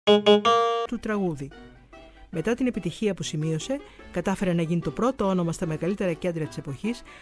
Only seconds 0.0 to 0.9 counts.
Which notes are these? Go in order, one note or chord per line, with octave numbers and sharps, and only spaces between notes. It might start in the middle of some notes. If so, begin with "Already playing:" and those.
G#3
G#3
A#3